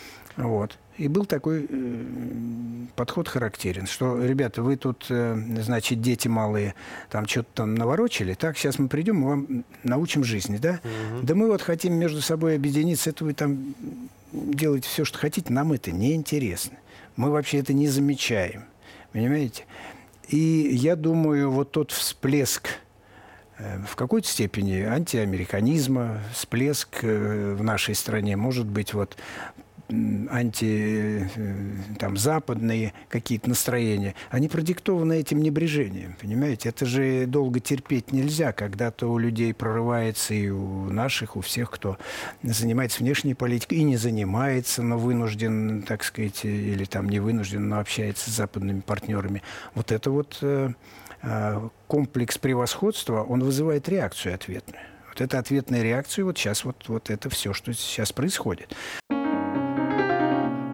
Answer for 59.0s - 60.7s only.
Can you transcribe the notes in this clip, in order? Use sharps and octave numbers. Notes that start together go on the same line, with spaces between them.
A#3 C#4
D#4
G2 C#4
C3 C#4
C3 D#4
G#4
C3 G4
F4
C3 D#4
C#4
A#2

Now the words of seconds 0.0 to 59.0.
вот. И был такой э, подход характерен, что, ребята, вы тут, э, значит, дети малые, там что-то там наворочили, так, сейчас мы придем, мы вам научим жизни, да? Угу. Да мы вот хотим между собой объединиться, это вы там делаете все, что хотите, нам это неинтересно. Мы вообще это не замечаем. Понимаете? И я думаю, вот тот всплеск э, в какой-то степени антиамериканизма, всплеск э, в нашей стране, может быть, вот анти, э, там, западные какие-то настроения, они продиктованы этим небрежением, понимаете? Это же долго терпеть нельзя, когда-то у людей прорывается и у наших, у всех, кто занимается внешней политикой и не занимается, но вынужден, так сказать, или там не вынужден, но общается с западными партнерами. Вот это вот э, э, комплекс превосходства, он вызывает реакцию ответную. Вот это ответная реакция, вот сейчас вот, вот это все, что сейчас происходит.